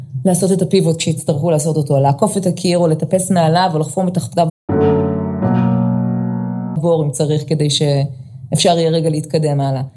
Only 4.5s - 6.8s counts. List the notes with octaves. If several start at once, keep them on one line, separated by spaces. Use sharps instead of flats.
F#2 D3 F#3 A3
B2 F#3 A#3